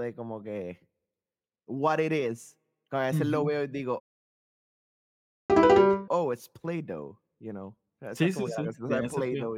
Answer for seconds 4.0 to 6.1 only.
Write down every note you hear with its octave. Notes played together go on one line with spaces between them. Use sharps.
G4
E4
B4
G4
G3